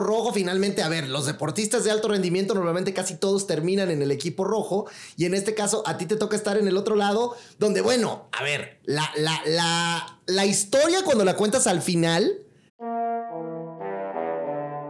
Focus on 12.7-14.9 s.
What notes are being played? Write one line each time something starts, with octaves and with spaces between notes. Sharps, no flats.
A#3
E3
G2
E2
D3